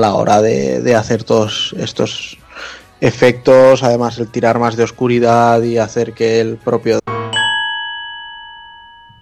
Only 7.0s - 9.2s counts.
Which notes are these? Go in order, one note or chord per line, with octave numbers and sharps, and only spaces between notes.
A2 A#3 C#6
A5 A#5 G#6 F#7